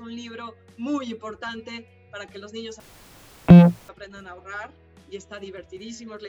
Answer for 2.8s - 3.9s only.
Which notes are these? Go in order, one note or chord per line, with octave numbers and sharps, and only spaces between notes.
F3